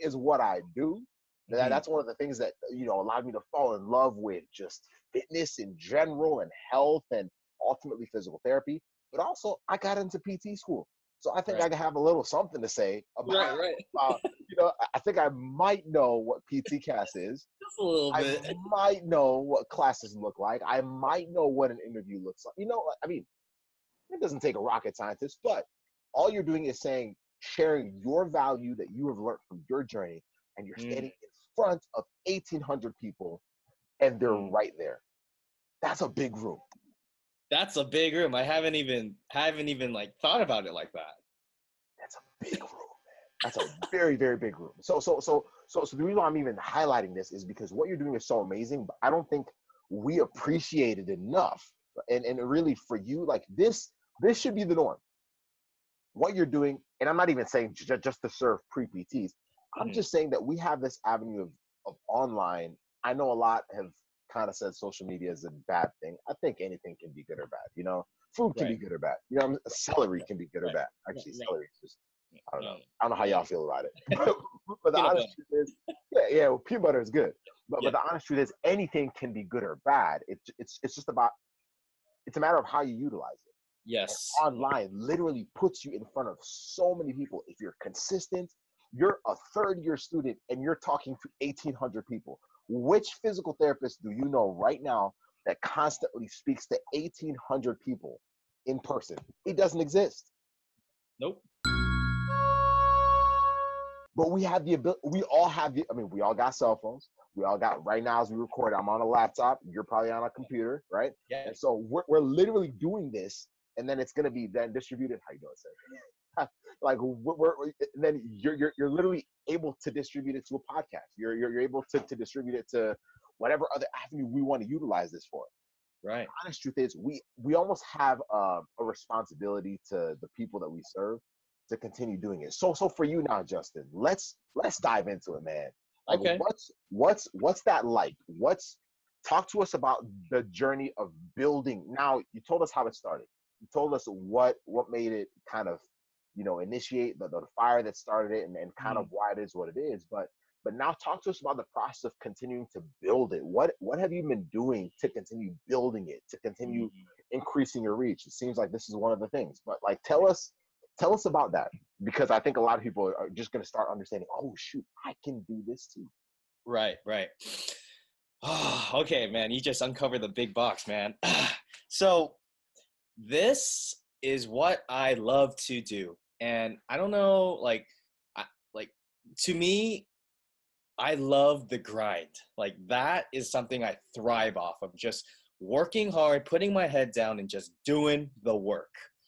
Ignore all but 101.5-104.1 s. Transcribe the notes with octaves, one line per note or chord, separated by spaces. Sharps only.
B1 C#6 F6 G#6
C#5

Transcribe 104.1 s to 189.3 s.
But we have the ability, we all have the, I mean, we all got cell phones. We all got, right now as we record, I'm on a laptop. You're probably on a computer, right? Yeah. And so we're, we're literally doing this and then it's going to be then distributed. How you doing, sir? like we're, we're, then you're, you're, you're literally able to distribute it to a podcast. You're, you're, you're able to, to distribute it to whatever other avenue we want to utilize this for. Right. The honest truth is, we we almost have uh, a responsibility to the people that we serve to continue doing it. So so for you now, Justin, let's let's dive into it, man. Like, okay. What's what's what's that like? What's talk to us about the journey of building. Now you told us how it started. You told us what what made it kind of you know initiate the, the fire that started it and, and kind mm. of why it is what it is. But but now talk to us about the process of continuing to build it. What what have you been doing to continue building it, to continue mm-hmm. increasing your reach? It seems like this is one of the things. But like tell us tell us about that because I think a lot of people are just going to start understanding, "Oh shoot, I can do this too." Right, right. Oh, okay, man. You just uncovered the big box, man. so this is what I love to do. And I don't know, like, I, like to me, I love the grind. Like that is something I thrive off of just working hard, putting my head down and just doing the work.